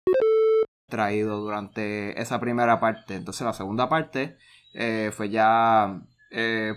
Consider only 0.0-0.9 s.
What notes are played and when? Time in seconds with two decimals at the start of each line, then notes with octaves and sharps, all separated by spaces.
0.07 F#4
0.14 C5
0.22 A4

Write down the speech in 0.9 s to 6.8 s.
traído durante esa primera parte. Entonces la segunda parte eh, fue ya eh,